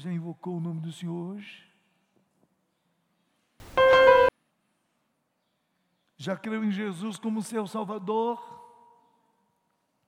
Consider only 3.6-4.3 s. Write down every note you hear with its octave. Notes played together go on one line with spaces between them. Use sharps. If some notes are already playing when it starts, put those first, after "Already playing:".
C5
C5
B4